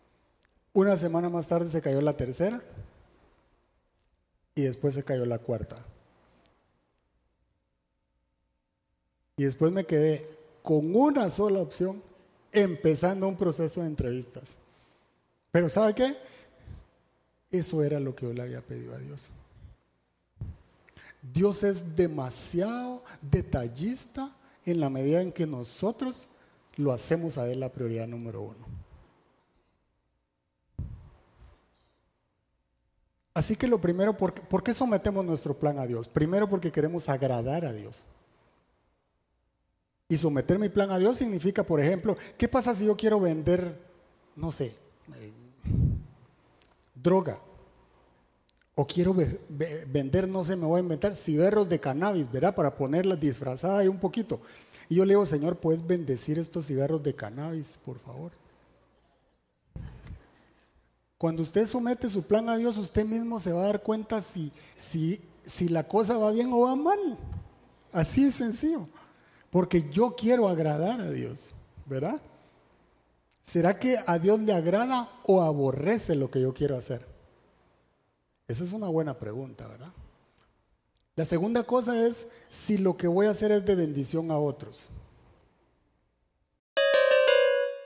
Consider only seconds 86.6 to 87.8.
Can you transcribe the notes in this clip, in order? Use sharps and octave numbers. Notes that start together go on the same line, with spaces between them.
C#5 D#5
C5 D5
C5 D5
B4 C#5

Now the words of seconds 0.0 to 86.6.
Una semana más tarde se cayó la tercera. Y después se cayó la cuarta. Y después me quedé con una sola opción, empezando un proceso de entrevistas. Pero ¿sabe qué? Eso era lo que yo le había pedido a Dios. Dios es demasiado detallista en la medida en que nosotros lo hacemos a Él la prioridad número uno. Así que lo primero, ¿por qué, sometemos nuestro plan a Dios? Primero porque queremos agradar a Dios. Y someter mi plan a Dios significa, por ejemplo, ¿qué pasa si yo quiero vender, no sé, eh, droga? O quiero vender, no sé, me voy a inventar cigarros de cannabis, ¿verdad? Para ponerlas disfrazadas ahí un poquito. Y yo le digo, Señor, ¿puedes bendecir estos cigarros de cannabis, por favor? Cuando usted somete su plan a Dios, usted mismo se va a dar cuenta si, si, si la cosa va bien o va mal. Así es sencillo. Porque yo quiero agradar a Dios, ¿verdad? ¿Será que a Dios le agrada o aborrece lo que yo quiero hacer? Esa es una buena pregunta, ¿verdad? La segunda cosa es si lo que voy a hacer es de bendición a otros.